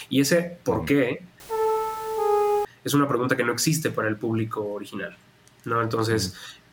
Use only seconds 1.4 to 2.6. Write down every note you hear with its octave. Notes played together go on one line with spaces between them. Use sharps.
A4
G#4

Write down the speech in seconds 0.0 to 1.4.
Y ese ¿por mm. qué?